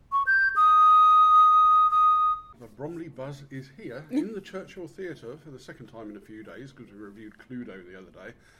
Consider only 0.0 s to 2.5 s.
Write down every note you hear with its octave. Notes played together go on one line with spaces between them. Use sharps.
C#6
G6
D#6
D#6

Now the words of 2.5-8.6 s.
The Bromley Buzz is here in the Churchill Theatre for the second time in a few days because we reviewed Cluedo the other day.